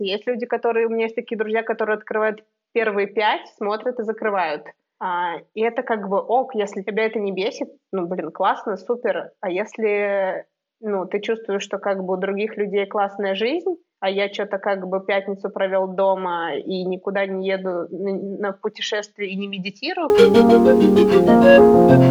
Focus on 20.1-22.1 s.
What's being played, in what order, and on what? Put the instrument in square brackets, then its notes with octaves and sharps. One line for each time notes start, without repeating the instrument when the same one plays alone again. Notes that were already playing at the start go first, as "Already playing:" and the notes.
Already playing: [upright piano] G#4
[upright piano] G3 [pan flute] A#4
[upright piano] A#3 [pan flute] A#4
[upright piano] F4 [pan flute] A#4
[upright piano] G#4 [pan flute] C5
[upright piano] G3 [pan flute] D#4
[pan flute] F4 [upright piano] G#4
[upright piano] F3 [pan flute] G4
[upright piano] A#3 [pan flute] D#5
[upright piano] F4 [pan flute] C#5
[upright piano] G#4
F3
[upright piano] C3 [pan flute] C5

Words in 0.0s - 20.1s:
Есть люди, которые, у меня есть такие друзья, которые открывают первые пять, смотрят и закрывают. А, и это как бы ок, если тебя это не бесит, ну, блин, классно, супер. А если ну, ты чувствуешь, что как бы у других людей классная жизнь, а я что-то как бы пятницу провел дома и никуда не еду на путешествие и не медитирую